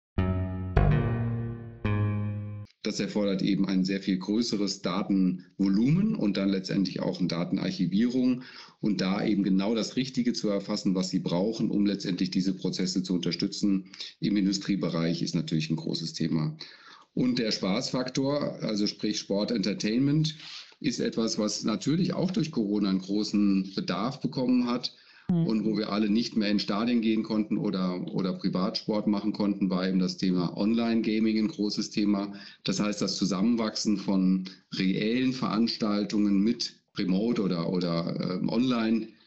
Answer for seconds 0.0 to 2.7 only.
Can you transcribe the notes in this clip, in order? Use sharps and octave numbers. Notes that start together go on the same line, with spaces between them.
F#2
G1
A#2
G#2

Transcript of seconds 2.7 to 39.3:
Das erfordert eben ein sehr viel größeres Datenvolumen und dann letztendlich auch eine Datenarchivierung und da eben genau das Richtige zu erfassen, was sie brauchen, um letztendlich diese Prozesse zu unterstützen. Im Industriebereich ist natürlich ein großes Thema. Und der Spaßfaktor, also sprich Sport, Entertainment, ist etwas, was natürlich auch durch Corona einen großen Bedarf bekommen hat. Mhm. Und wo wir alle nicht mehr in Stadien gehen konnten oder, oder Privatsport machen konnten, war eben das Thema Online-Gaming ein großes Thema. Das heißt, das Zusammenwachsen von reellen Veranstaltungen mit Remote oder, oder äh, Online,